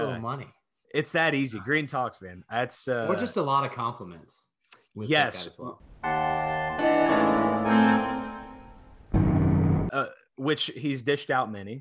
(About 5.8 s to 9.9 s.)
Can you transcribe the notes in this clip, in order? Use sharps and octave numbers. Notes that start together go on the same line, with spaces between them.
D#2 G4 F#5 A5 C6
E3 D4 D#5 F#5 A5
A2 G#3 A#3 C#4 D#4 E4 D5 A5
A3 C4 A4 A#4 G#5
G#1 F#2 C3 D#3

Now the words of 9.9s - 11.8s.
uh, which he's dished out many.